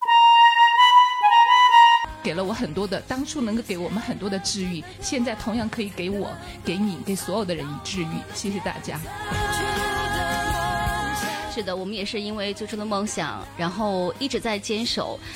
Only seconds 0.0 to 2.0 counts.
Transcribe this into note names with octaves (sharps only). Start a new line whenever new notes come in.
B5
A#5
B5
B5
G#5
A#5
B5
A#5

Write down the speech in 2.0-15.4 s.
给了我很多的，当初能够给我们很多的治愈，现在同样可以给我、给你、给所有的人以治愈。谢谢大家。是的，我们也是因为最初的梦想，然后一直在坚守。